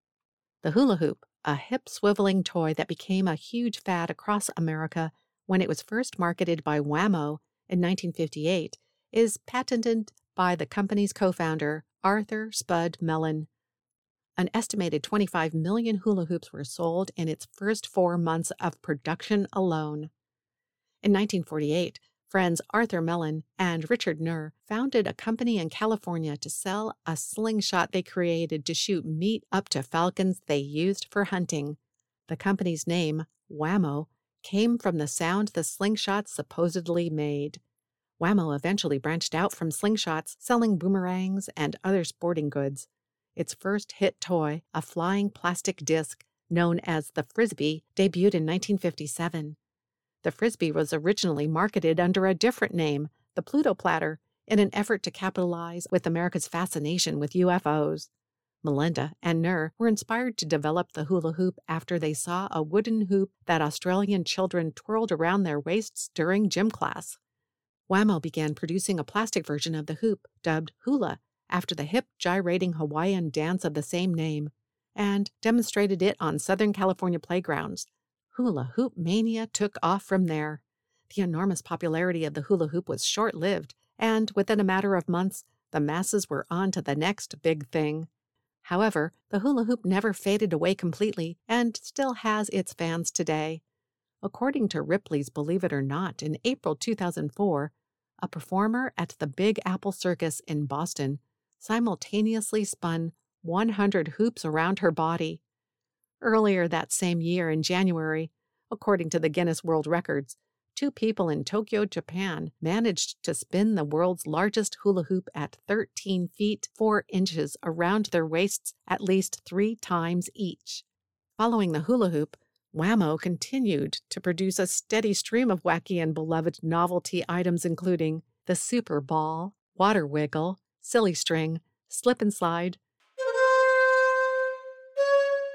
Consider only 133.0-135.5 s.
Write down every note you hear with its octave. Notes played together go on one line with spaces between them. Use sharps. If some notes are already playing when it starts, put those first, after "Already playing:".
C5
A#4
C5
C#5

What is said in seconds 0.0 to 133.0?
The hula hoop, a hip swiveling toy that became a huge fad across America when it was first marketed by Wham-O in 1958, is patented by the company's co founder, Arthur Spud Melin. An estimated 25 million hula hoops were sold in its first four months of production alone. In 1948, friends Arthur Melin and Richard Knerr founded a company in California to sell a slingshot they created to shoot meat up to falcons they used for hunting. The company's name, Wham-O, came from the sound the slingshots supposedly made. Wham-O eventually branched out from slingshots, selling boomerangs and other sporting goods. Its first hit toy, a flying plastic disc known as the Frisbee, debuted in 1957. The Frisbee was originally marketed under a different name, the Pluto Platter, in an effort to capitalize with America's fascination with UFOs. Melinda and Knerr were inspired to develop the hula hoop after they saw a wooden hoop that Australian children twirled around their waists during gym class. Wham-O began producing a plastic version of the hoop, dubbed Hula, after the hip gyrating Hawaiian dance of the same name and demonstrated it on Southern California playgrounds. Hula hoop mania took off from there. The enormous popularity of the hula hoop was short lived, and within a matter of months, the masses were on to the next big thing. However, the hula hoop never faded away completely and still has its fans today. According to Ripley's Believe It or Not, in April 2004, a performer at the Big Apple Circus in Boston simultaneously spun 100 hoops around her body. Earlier that same year, in January, according to the Guinness World Records, two people in Tokyo, Japan managed to spin the world's largest hula hoop at 13 feet 4 inches around their waists at least three times each. Following the hula hoop, Wham-O continued to produce a steady stream of wacky and beloved novelty items, including the Super Ball, Water Wiggle, Silly String, Slip and Slide,